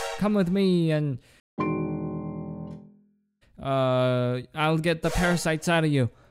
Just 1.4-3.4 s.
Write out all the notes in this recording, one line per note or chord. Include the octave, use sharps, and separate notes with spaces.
E1 D#3 F#4 C6 D7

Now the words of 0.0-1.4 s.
come with me, and